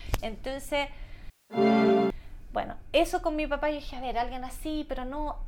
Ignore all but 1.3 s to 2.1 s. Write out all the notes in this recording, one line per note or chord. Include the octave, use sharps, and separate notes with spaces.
C#3 G3 A3 F5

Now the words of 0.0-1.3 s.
Entonces,